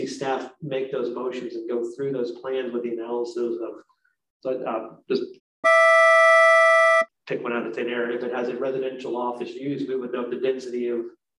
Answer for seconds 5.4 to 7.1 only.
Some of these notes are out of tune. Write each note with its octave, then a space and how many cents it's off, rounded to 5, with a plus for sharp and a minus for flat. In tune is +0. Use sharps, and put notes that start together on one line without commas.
E5 -5 D6 +15